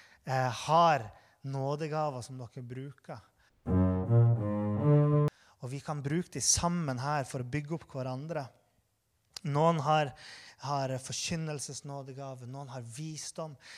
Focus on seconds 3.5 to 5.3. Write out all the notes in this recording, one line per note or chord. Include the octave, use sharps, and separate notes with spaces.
F#2
A#2
G#2
D3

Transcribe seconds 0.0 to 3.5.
eh, har nådegaver som dere bruker.